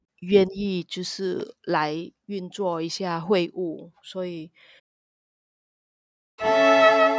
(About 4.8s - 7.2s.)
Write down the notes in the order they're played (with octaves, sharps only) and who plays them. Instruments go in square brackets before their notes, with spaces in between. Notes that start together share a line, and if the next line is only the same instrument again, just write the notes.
[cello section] C#4 A4 [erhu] E5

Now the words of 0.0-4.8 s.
愿意就是来运作一下会务。所以